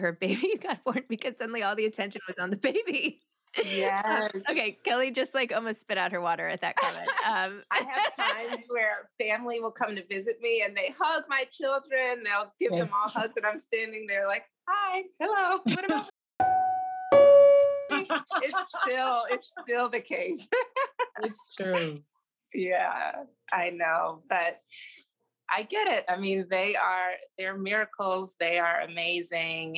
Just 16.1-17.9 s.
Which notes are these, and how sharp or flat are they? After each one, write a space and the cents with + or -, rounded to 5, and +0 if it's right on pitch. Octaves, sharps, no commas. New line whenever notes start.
F#5 +15
C#5 +30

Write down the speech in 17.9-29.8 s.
me?" it's still, it's still the case. it's true. Yeah, I know, but I get it. I mean, they are they're miracles. They are amazing,